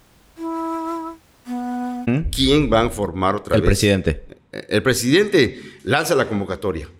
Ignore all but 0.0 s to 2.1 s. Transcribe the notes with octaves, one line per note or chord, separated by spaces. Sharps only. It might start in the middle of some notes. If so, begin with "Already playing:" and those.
E4
B3